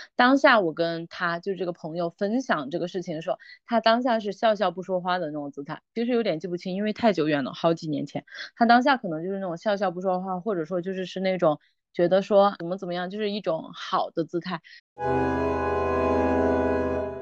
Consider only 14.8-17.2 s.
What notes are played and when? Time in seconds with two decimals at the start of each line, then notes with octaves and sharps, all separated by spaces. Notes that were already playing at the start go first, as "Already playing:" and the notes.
14.99 E2 C3 G#3 B4 G#5